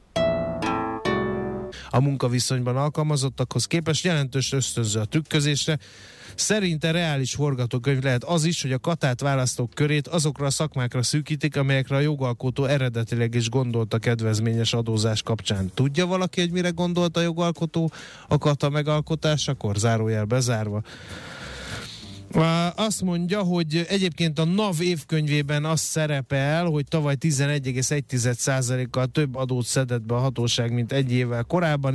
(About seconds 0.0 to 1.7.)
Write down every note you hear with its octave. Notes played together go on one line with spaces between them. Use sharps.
A#1 E2 E5
A2 C4
C2 A2 G#3 F#4 D5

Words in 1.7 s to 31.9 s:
a munkaviszonyban alkalmazottakhoz képest jelentős ösztönző a trükközésre. Szerinte reális forgatókönyv lehet az is, hogy a katát választók körét azokra a szakmákra szűkítik, amelyekre a jogalkotó eredetileg is gondolta kedvezményes adózás kapcsán. Tudja valaki, hogy mire gondolt a jogalkotó a kata megalkotásakor? Zárójel bezárva. Azt mondja, hogy egyébként a NAV évkönyvében az szerepel, hogy tavaly 11,1%-kal több adót szedett be a hatóság, mint egy évvel korábban.